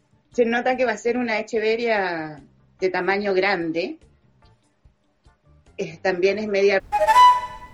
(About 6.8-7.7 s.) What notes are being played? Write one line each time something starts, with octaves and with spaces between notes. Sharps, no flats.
G#5
D#5
A5
B5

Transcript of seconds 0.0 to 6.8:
se nota que va a ser una echeveria de tamaño grande, también es media